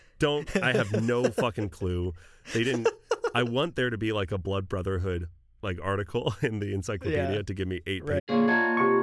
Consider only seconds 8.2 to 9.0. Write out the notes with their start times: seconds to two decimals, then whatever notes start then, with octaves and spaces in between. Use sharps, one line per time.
8.29 A#2 D3 D4 G#4 C#5
8.48 F4 D#5 F#5 A5 A#5 G#6
8.77 C3 G4 C#6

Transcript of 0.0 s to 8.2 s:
Don't, I have no fucking clue. They didn't, I want there to be like a blood brotherhood like article in the encyclopedia Yeah. to give me eight Right.